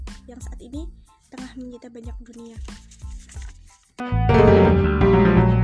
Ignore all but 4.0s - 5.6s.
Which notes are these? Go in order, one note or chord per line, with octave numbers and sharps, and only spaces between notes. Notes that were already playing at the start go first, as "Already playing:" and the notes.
Already playing: B3
A1
F1 A#3
A3
G#3
F1 G3
F#3
D2 G3
D2
A#1 G3
F#3
G#3
F3
A#1 F#3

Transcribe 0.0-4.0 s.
yang saat ini tengah menyita banyak dunia.